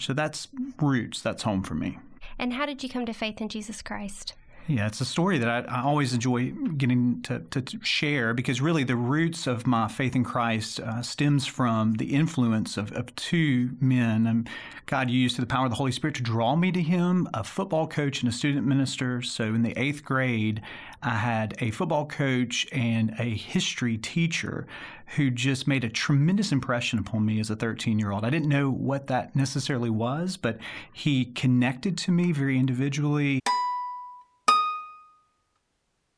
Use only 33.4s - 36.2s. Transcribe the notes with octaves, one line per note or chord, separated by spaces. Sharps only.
B5
D#6